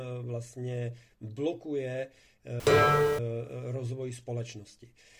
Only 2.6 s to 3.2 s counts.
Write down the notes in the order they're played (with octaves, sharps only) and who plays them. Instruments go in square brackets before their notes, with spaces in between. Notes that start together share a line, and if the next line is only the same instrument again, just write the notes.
[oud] D3